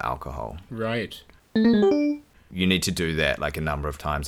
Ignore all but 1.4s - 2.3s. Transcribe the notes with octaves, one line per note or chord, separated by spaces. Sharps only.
A3
A#3
G#3
G4
D4